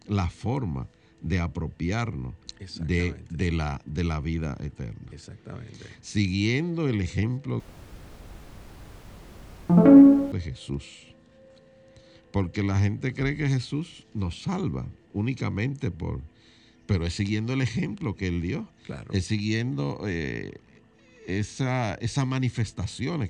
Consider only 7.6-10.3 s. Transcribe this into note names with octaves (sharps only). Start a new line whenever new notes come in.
F3
A3
C#4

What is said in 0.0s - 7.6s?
forma de apropiarnos de, la, de la vida eterna. Exactamente. Siguiendo el ejemplo